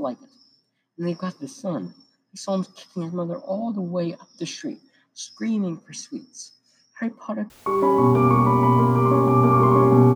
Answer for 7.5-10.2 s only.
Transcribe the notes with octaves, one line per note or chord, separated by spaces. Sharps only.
G3 C#6
C#4 B5
B2 C#6
A#3 D6
G3 C#6
C#4 B5
B2 B5
A#3 C6
G3 D6
C6
C#4 C#6
B2 D6
A#3 D6
C#6
G3 C6
C#4 C#6
B2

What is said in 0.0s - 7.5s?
like us. And they've got the son. I saw him kicking his mother all the way up the street, screaming for sweets. Harry Potter,